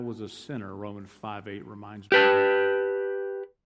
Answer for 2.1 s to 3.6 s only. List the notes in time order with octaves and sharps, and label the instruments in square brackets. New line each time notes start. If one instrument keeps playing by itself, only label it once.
[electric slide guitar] G4 B4 A5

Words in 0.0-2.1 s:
was a sinner, Romans 5 8 reminds